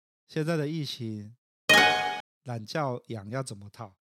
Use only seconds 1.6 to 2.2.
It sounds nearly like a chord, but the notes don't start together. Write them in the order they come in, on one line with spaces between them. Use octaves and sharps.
D#5 G#5 F#5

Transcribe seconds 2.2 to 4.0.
懒觉痒要怎么套？